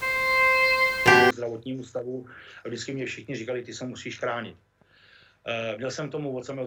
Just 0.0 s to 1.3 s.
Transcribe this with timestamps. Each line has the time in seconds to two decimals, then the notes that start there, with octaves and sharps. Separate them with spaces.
0.03 C5
1.06 B2 G4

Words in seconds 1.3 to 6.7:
zdravotnímu stavu a vždycky mě všichni říkali, ty se musíš chránit. E, měl jsem tomu od samého